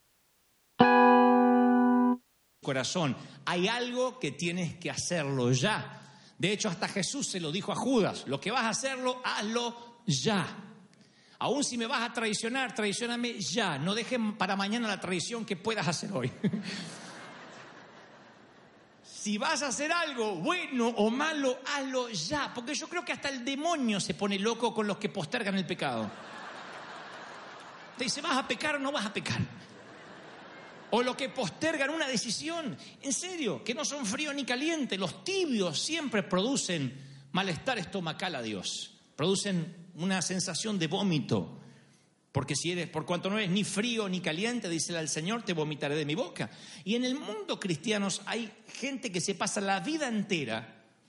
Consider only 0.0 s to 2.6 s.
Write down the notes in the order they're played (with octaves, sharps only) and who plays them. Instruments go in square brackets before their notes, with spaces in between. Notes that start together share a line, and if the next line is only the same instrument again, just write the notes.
[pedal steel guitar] B3 G4 B4 G#5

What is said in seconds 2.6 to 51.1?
corazón. Hay algo que tienes que hacerlo ya. De hecho, hasta Jesús se lo dijo a Judas, lo que vas a hacerlo, hazlo ya. Aún si me vas a traicionar, traicioname ya. No dejen para mañana la traición que puedas hacer hoy. si vas a hacer algo bueno o malo, hazlo ya. Porque yo creo que hasta el demonio se pone loco con los que postergan el pecado. Te dice, ¿vas a pecar o no vas a pecar? O los que postergan una decisión. En serio, que no son fríos ni calientes. Los tibios siempre producen malestar estomacal a Dios. Producen una sensación de vómito. Porque si eres, por cuanto no eres ni frío ni caliente, dice el Señor, te vomitaré de mi boca. Y en el mundo cristiano hay gente que se pasa la vida entera